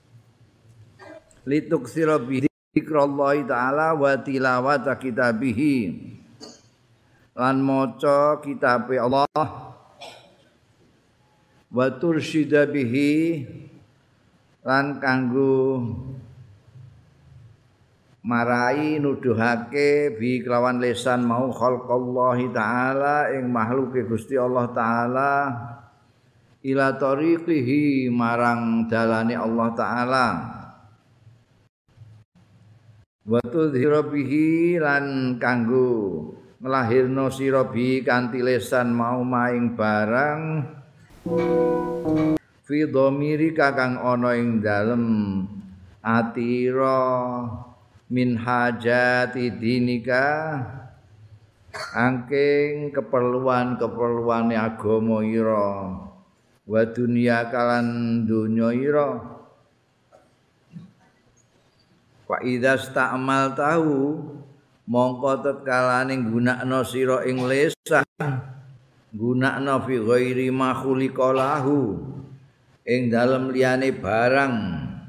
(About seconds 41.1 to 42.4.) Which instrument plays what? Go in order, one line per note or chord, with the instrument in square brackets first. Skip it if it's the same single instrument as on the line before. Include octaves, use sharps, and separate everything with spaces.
[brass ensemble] D#3 B3 D#4 B4 [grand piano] F3
[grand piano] D#3 [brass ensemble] F3